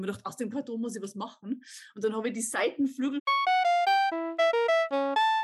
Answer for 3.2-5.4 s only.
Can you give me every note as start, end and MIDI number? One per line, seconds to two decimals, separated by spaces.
3.27 3.42 85
3.47 3.63 78
3.64 3.82 77
3.87 4.11 79
4.12 4.32 64
4.39 4.52 76
4.53 4.68 70
4.68 4.83 76
4.92 5.16 61
5.16 5.41 81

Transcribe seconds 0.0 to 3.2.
mir gedacht, aus dem Karton muss ich was machen. Und dann habe ich die Seitenflügel